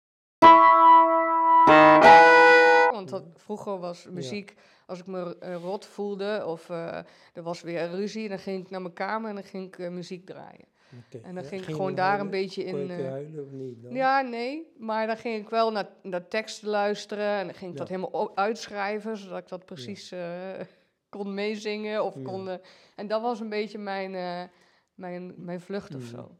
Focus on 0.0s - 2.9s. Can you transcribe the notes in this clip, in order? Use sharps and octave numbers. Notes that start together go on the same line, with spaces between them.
E4 C#6
D#3 A#4
B4 E5 G#5 A#5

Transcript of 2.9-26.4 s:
Want dat, vroeger was muziek, als ik me eh, rot voelde of eh, er was weer ruzie, dan ging ik naar mijn kamer en dan ging ik eh, muziek draaien. En dan Ja, ging ik je gewoon daar een beetje Kon je in. een keer eh, huilen of niet? Dan? Ja, nee. Maar dan ging ik wel naar, naar teksten luisteren. En dan ging ik dat helemaal uitschrijven, zodat ik dat precies eh, kon meezingen. Of kon, eh, en dat was een beetje mijn, mijn, mijn vlucht of Mhm, zo.